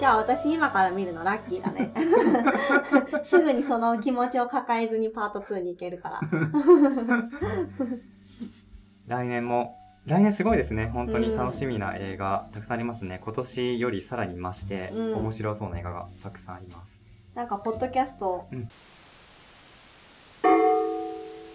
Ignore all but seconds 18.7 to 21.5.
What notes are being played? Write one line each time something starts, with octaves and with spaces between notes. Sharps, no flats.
E4 G4 A4 A#4 F#5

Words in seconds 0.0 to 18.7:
じゃあ私今から見るのラッキーだね。すぐにその気持ちを抱えずにパート2に行けるから。来年も来年すごいですね。本当に楽しみな映画たくさんありますね。今年よりさらに増してうん。面白そうな映画がたくさんあります、なんかポッドキャストうん。